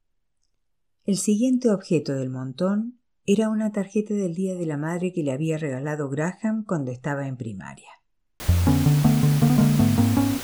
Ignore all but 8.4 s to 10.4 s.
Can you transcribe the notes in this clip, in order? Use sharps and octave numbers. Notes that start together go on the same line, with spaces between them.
F2
D3 B3 C#4
D3
D3 A3 B3
D3
D3 A#3
B3
D3 G#3 A#3
G#2 A3 B3
G#2 A#3 C4
G#2 B3 C#4